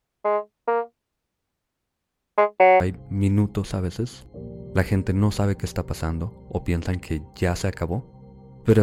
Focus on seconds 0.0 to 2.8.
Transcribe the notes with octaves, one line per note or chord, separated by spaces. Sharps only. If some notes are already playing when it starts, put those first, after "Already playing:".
G#3
A#3
G#3
F#3